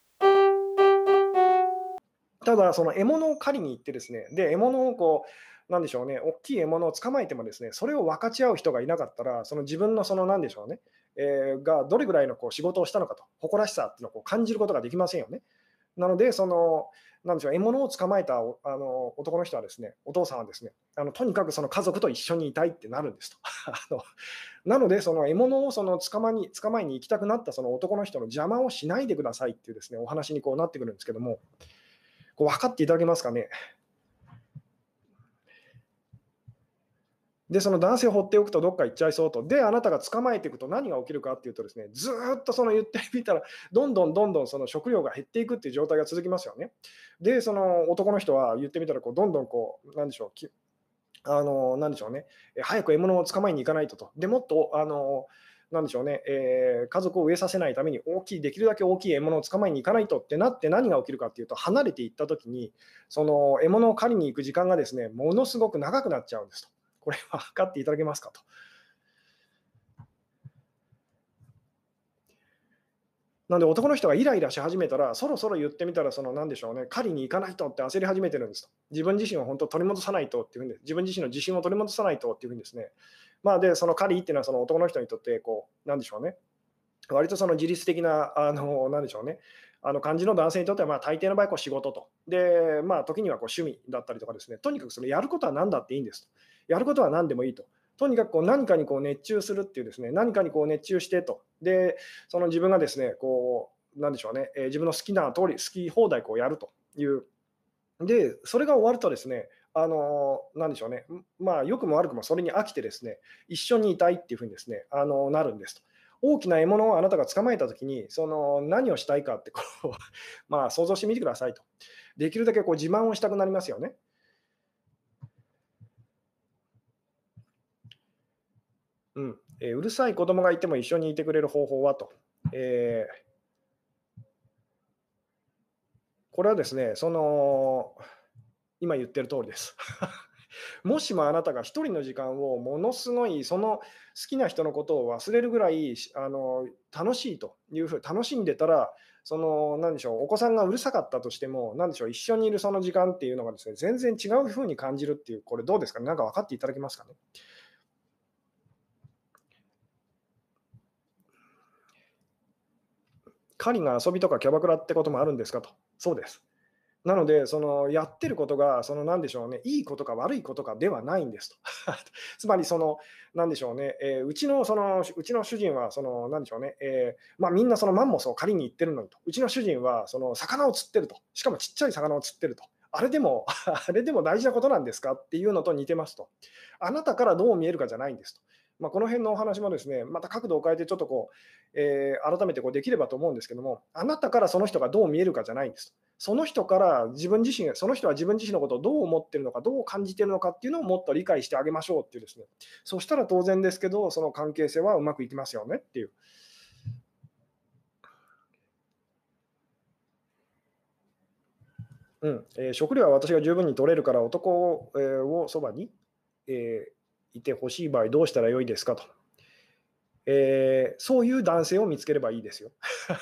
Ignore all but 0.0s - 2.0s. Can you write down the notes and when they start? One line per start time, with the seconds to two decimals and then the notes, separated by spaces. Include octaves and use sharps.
0.21 G4
0.78 G4
1.07 G4
1.35 F#4